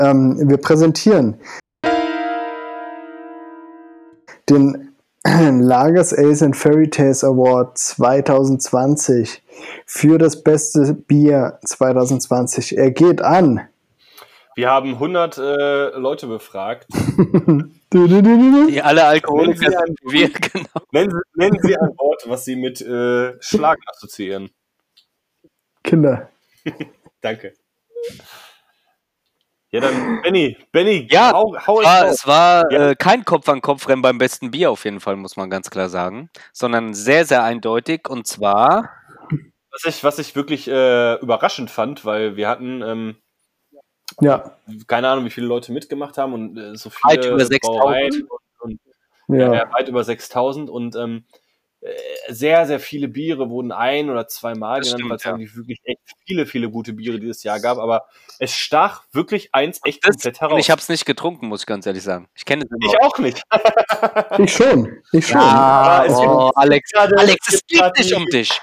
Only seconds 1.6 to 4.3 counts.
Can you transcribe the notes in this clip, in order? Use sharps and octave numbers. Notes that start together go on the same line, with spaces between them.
D#4 E4 A#4 F5